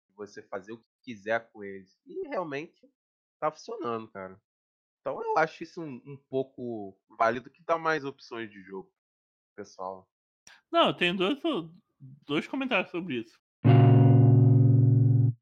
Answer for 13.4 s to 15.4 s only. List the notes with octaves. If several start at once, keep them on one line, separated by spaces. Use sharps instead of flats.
A#2 C#3 F#4 F5